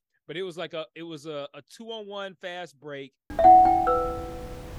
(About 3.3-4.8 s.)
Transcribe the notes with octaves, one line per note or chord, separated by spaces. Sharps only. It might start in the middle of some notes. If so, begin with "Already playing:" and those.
Already playing: D4
E5
E4 F#5
E4 G5
B4 E6